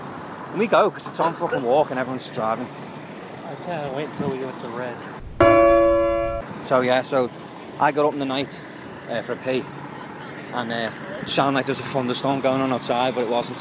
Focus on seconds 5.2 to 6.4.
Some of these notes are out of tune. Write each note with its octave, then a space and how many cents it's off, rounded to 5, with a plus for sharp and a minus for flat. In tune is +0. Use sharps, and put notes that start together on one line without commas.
E4 +45 C#5 +30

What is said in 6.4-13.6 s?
So yeah, so I got up in the night uh, for a pee, and uh, it sounded like there was a thunderstorm going on outside, but it wasn't.